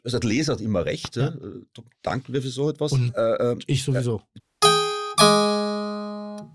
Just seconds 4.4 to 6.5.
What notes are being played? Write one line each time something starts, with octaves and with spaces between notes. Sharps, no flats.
G#4 G5
G#3 G#5 D6